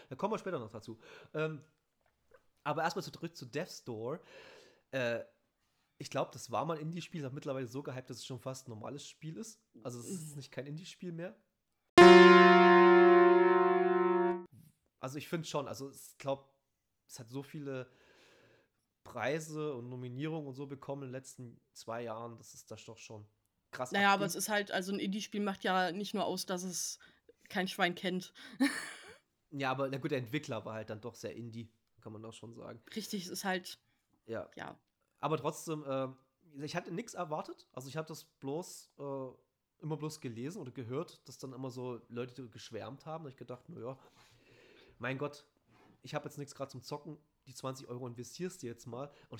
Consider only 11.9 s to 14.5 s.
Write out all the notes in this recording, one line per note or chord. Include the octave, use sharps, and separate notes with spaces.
F#3 F4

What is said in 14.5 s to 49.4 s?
Also ich finde schon, also ich glaube, es hat so viele Preise und Nominierungen und so bekommen in den letzten zwei Jahren, das ist das doch schon krass. Naja, aber abging. es ist halt, also ein Indie-Spiel macht ja nicht nur aus, dass es kein Schwein kennt. Ja, aber na gut, der Entwickler war halt dann doch sehr Indie, kann man auch schon sagen. Richtig, es ist halt, Ja. ja. Aber trotzdem, äh, ich hatte nichts erwartet. Also ich habe das bloß äh, immer bloß gelesen oder gehört, dass dann immer so Leute geschwärmt haben. Da hab ich gedacht, naja, mein Gott, ich habe jetzt nichts gerade zum Zocken, die 20 Euro investierst du jetzt mal und